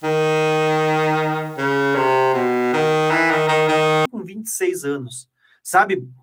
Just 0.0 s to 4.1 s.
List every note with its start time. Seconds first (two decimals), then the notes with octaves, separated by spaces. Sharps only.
0.03 D#3
1.58 C#3
1.95 C3
2.34 B2
2.73 D#3
3.11 E3
3.30 D#3
3.49 D#3
3.68 D#3